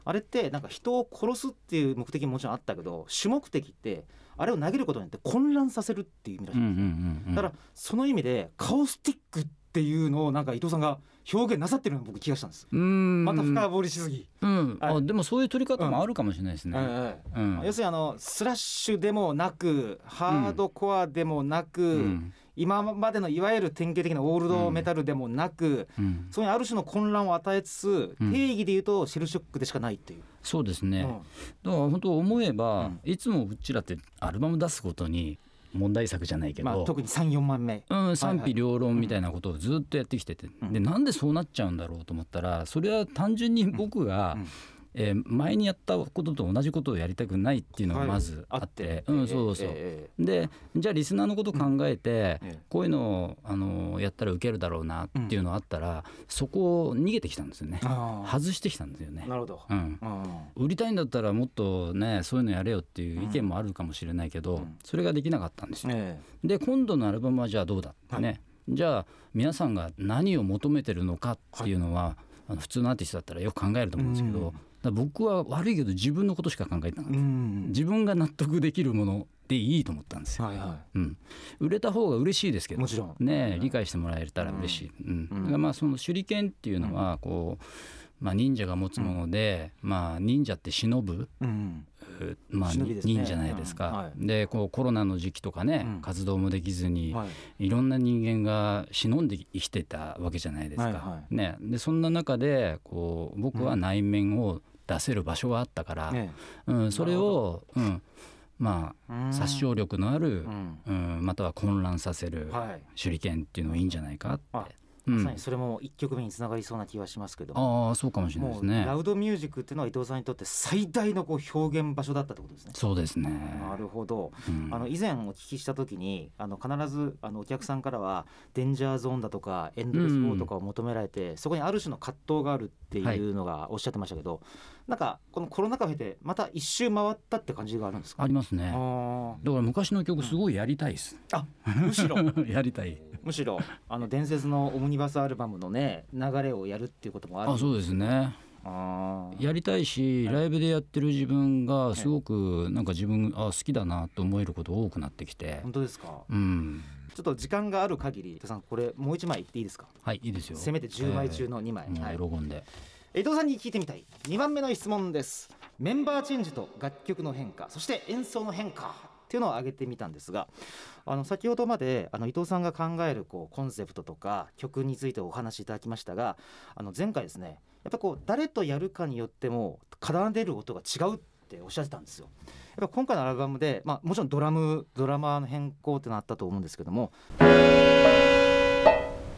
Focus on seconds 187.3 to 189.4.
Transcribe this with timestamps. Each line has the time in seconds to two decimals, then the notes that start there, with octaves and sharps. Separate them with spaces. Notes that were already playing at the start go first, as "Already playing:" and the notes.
187.41 E2 C#4 F4 B4
188.05 C4 D#5
188.86 D#5 E5 A5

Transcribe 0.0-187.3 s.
あれってなんか人を殺すっていう目的ももちろんあったけど主目的ってあれを投げることによって混乱させるっていう意味らしいんですよ、だからその意味でカオスティックっていうのをなんか伊藤さんが表現なさってるの僕気がしたんです。また深掘りしすぎ、うん。はい、あでもそういう取り方もあるかもしれないですね、うん、要するにあのスラッシュでもなくハードコアでもなく、うん、今までのいわゆる典型的なオールドメタルでもなく、うん、そういうある種の混乱を与えつつ、定義でいうとシェルショックでしかないっていう。そうですね、だから本当思えば、いつもうちらってアルバム出すことに 問題作じゃないけど、まあ、特に34万目、うん、賛否両論みたいなことをずっとやってきてて、はいはい、でなんでそうなっちゃうんだろうと思ったらそれは単純に僕が、うん。うんえー、前にやったことと同じことをやりたくないっていうのがまずあって、はい、うんそうそう、えー、でじゃあリスナーのこと考えて、うん、こういうのをあのやったらウケるだろうなっていうのがあったら、うん、そこを逃げてきたんですよね。外してきたんですよね。なるほど、うん、売りたいんだったらもっとねそういうのやれよっていう意見もあるかもしれないけど、それができなかったんですよ、えー、で今度のアルバムはじゃあどうだってね、はい。じゃあ皆さんが何を求めてるのかっていうのは、はい、あの普通のアーティストだったらよく考えると思うんですけど、僕は悪いけど自分のことしか考えてなかった、自分が納得できるものでいいと思ったんですよ、はいはい。うん、売れた方が嬉しいですけどもちろん。ね理解してもらえたら嬉しい、うん。うん、だからまあその手裏剣っていうのはこう、まあ、忍者が持つもので、まあ、忍者って忍ぶ、まあ、ね、いいんじゃないですか。うん。はい、でこうコロナの時期とかね、うん、活動もできずに、はい、いろんな人間が忍んで生きてたわけじゃないですか。はいはい、ね、でそんな中でこう僕は内面を出せる場所があったから、うん、それを、うん、まあ殺傷力のある、うん。または混乱させる手裏剣っていうのがいいんじゃないかって。まさにそれも一曲目につながりそうな気はしますけど、ああそうかもしれないですね。ラウドミュージックっていうのは伊藤さんにとって最大のこう表現場所だったってことですね。そうですね。なるほど、うん、あの以前お聞きした時にあの必ずあのお客さんからはデンジャーゾーンだとかエンドレスボーとかを求められて、うん、そこにある種の葛藤があるっていうのがおっしゃってましたけど、はい、なんかこのコロナ禍を経てまた一周回ったって感じがあるんですか？ありますね。だから昔の曲すごいやりたいです、うん、あむしろ？やりたい。むしろ。あの伝説のオムニバスアルバムのね流れをやるっていうこともあるあそうですね。やりたいし、ライブでやってる自分がすごくなんか自分あ好きだなと思えること多くなってきて。本当ですか？うん。ちょっと時間がある限り伊藤さんこれもう一枚いっていいですか？はいいいですよ。せめて10枚中の2枚、えー、はい、喜んで 伊藤さんに聞いてみたい。2番目の質問です。メンバーチェンジと楽曲の変化。そして演奏の変化。っていうのを挙げてみたんですがあの先ほどまであの伊藤さんが考えるこうコンセプトとか曲についてお話しいただきましたがあの前回ですねやっぱこう誰とやるかによっても奏でる音が違うっておっしゃってたんですよ。やっぱ今回のアルバムで、まあ、もちろんドラムドラマーの変更ってのあったと思うんですけどもやっ